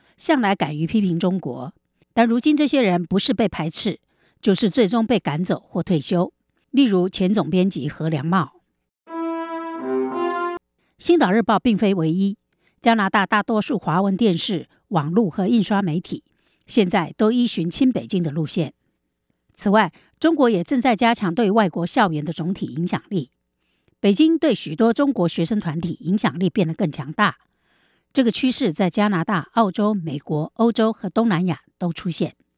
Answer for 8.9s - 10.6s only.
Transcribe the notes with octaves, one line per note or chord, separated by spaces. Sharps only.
E4
C3
F4